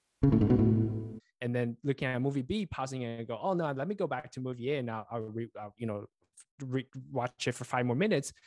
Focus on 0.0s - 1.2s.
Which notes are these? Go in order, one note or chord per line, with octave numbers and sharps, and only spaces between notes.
C#3
A2
G#2
B2
A2